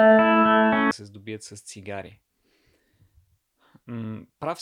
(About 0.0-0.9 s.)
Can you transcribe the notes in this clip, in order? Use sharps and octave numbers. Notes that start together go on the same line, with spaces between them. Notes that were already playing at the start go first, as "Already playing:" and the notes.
Already playing: A3 E5
E4
A3
C#4